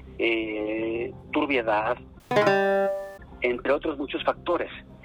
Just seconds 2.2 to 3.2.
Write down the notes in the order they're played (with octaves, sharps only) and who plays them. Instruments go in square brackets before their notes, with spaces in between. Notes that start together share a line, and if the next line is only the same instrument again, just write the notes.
[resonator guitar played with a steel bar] B3
G#3
A2
G3